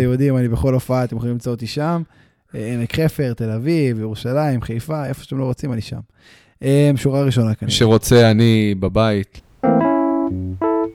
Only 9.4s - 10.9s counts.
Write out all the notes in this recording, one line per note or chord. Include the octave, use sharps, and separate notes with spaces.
E3 A3 A#3 C4
C#4 E4
F#2
E4 A4